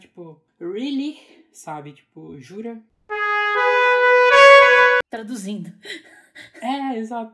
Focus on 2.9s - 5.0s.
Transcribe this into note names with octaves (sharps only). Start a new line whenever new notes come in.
G#4
B4
B4
C#5
B4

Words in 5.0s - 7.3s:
Traduzindo. É, exato.